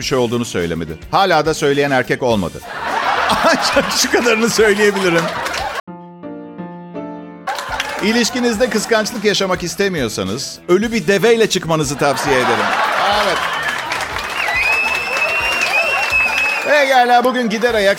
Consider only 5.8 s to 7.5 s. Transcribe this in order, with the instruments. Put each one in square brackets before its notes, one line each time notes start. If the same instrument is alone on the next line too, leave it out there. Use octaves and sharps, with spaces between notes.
[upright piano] F3
A#3 D4
F3
A3 D4 A4